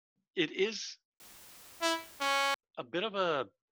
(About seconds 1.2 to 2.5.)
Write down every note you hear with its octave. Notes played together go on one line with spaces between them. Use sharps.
E4
C#4